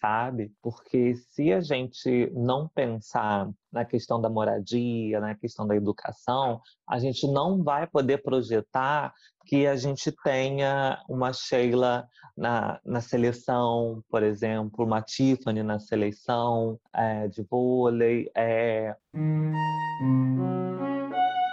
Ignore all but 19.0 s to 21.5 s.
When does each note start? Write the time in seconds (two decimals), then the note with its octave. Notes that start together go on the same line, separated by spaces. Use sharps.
19.15 D#3
19.53 A#5
20.00 C3
20.36 F#3
20.79 C#4
21.13 F#5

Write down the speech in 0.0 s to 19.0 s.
sabe? Porque se a gente não pensar na questão da moradia, na questão da educação, a gente não vai poder projetar que a gente tenha uma Sheila na, na seleção, por exemplo, uma Tiffany na seleção é, de vôlei, é,